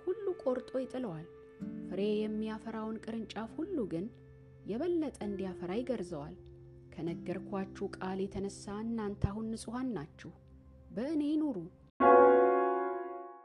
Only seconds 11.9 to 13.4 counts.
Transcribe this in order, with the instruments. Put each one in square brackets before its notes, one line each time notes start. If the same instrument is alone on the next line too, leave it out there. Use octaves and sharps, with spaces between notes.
[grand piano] C#4 F4 F#4 B4 F5 G#5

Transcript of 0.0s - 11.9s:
ሁሉ ቆርጦ ይጥለዋል። ፍሬ የሚያፈራውን ቅርንጫፍ ሁሉ ግን የበለጠ እንዲያፈራ ይገርዘዋል። ከነገርኳችሁ ቃል የተነሳ እናንተ አሁን ንጹሐን ናችሁ። በእኔ ኑሩ፣